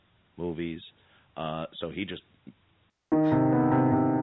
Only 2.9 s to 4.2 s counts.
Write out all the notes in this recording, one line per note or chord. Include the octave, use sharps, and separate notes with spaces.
D#3
C3
B3
C3
C3